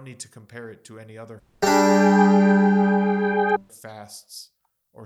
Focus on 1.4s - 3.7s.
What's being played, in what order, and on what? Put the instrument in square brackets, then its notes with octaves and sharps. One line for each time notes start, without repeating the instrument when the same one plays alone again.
[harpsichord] G3 D4 [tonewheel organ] G#4 G5